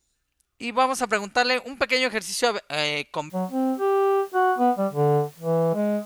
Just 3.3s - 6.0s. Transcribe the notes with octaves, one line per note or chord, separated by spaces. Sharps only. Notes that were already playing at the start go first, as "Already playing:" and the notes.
F#3
C4
G4
F#4
B3
G3
D3
E3
G#3